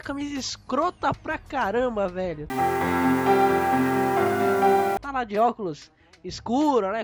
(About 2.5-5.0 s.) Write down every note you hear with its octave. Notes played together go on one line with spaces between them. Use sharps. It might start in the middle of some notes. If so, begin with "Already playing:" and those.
Already playing: C3 G4 G5
F2
F2
C3
G3 G4 G5
F2
C3
G3
G#2 F4 F5
G3
G3 G4 G5